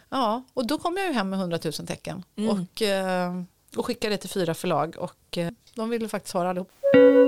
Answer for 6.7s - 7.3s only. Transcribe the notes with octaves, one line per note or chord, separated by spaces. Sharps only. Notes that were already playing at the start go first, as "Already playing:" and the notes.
C#5
C#4 B4
B4